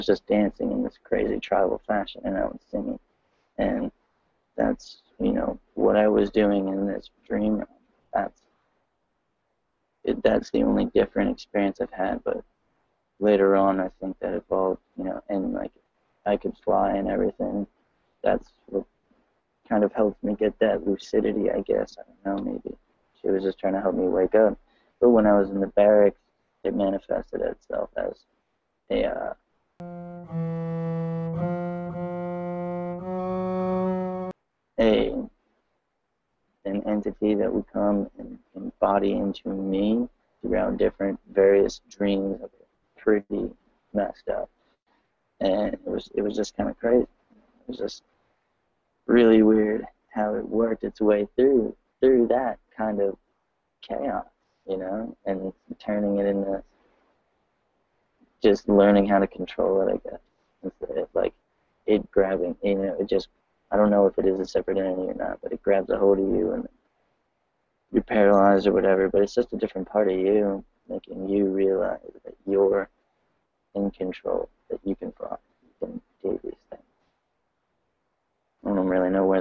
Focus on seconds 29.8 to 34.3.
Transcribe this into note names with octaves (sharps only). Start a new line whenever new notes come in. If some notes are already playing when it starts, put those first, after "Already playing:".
Already playing: F3
E3
F3
F3
F#3